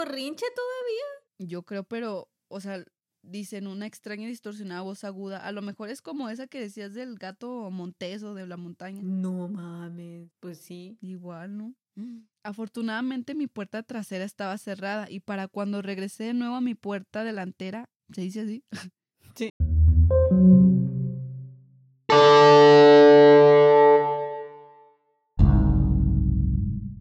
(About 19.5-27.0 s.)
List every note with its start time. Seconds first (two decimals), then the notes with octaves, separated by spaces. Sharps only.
19.60 D#2
19.88 E2
20.11 C5
20.31 F#3
20.53 C3
22.10 A4 D5
25.39 F#1 C2 G#2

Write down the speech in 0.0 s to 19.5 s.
berrinche todavía. Yo creo, pero, o sea, dicen una extraña y distorsionada voz aguda. A lo mejor es como esa que decías del gato montés o de la montaña. No mames. Pues sí. Igual, ¿no? Afortunadamente mi puerta trasera estaba cerrada y para cuando regresé de nuevo a mi puerta delantera, se dice así, Sí.